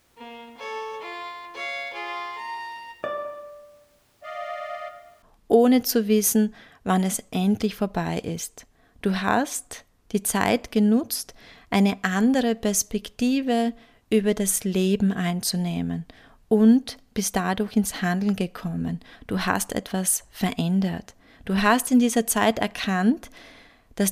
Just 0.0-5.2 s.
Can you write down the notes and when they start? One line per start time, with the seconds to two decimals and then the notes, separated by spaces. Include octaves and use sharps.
0.17 A#3
0.57 A4 C#5
1.01 F4
1.54 C#5 F5
1.93 F4 G#4
2.37 A#5
3.04 D5
4.23 D5 D#5 F5